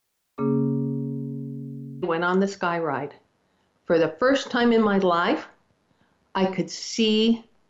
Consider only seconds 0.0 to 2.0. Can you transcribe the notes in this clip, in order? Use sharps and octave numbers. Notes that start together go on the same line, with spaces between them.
C#3 A#3 C#4 G#4 D6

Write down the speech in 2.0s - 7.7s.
went on the Sky Ride. For the first time in my life, I could see